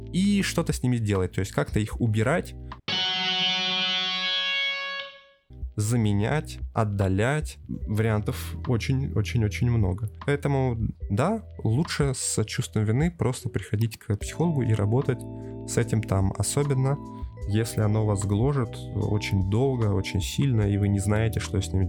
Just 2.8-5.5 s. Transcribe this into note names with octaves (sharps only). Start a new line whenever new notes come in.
C#5 F#5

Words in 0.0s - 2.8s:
и что-то с ними делать, то есть как-то их убирать,